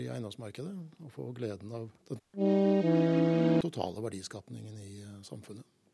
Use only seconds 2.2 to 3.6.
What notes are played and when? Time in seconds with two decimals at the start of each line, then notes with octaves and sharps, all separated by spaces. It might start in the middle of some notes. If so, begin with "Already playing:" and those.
2.36 G3 D#4
2.83 E3 C#4
3.30 A#3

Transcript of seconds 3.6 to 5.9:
totale verdiskapningen i eh, samfunnet.